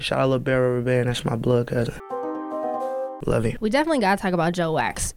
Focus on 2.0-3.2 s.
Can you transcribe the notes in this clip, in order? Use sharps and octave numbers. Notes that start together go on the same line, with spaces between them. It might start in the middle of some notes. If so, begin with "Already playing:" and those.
Already playing: G4 A4
C4 B4
D#4
C4
C4 D#5
B3
C4
C5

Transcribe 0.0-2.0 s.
Shout out Lil Barrel Rebellion, that's my blood cousin.